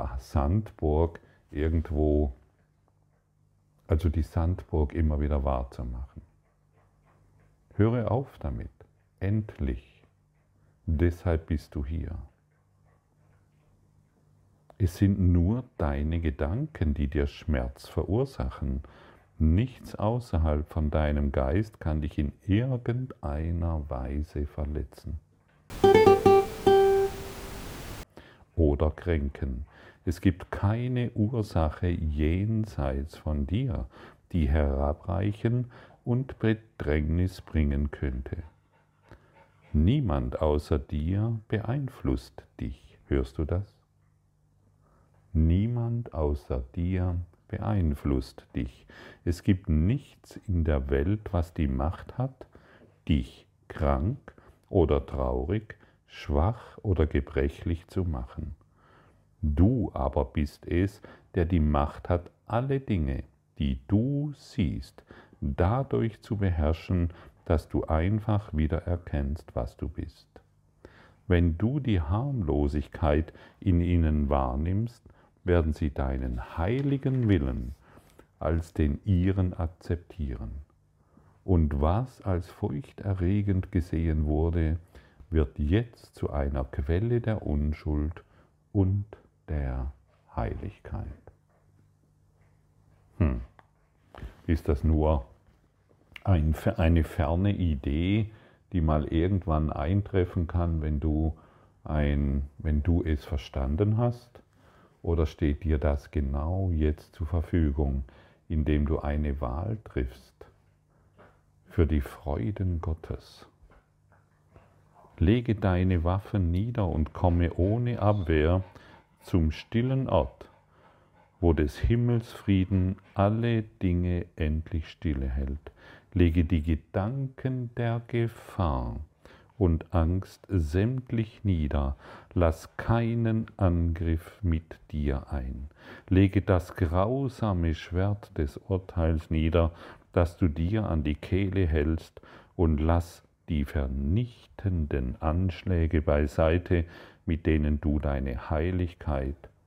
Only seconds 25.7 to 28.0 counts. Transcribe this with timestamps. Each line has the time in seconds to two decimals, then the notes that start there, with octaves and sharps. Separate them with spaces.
25.84 G4
25.94 A4
26.06 G4
26.26 G4
26.67 G4